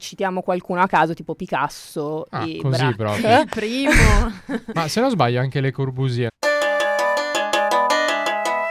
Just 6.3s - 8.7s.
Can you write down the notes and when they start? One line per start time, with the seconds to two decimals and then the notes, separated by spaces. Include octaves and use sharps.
6.43 D4 D5
6.62 G#3
6.80 G#3
6.99 B3
7.17 D4
7.35 G#3
7.53 G#3 D5
7.71 B3 D5
7.90 D4 D#5
8.08 G#3 E5
8.26 G#3
8.45 B3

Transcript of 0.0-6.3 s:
citiamo qualcuno a caso tipo Picasso Ah, e così Braque. proprio. Il primo. Ma se non sbaglio anche Le Corbusier,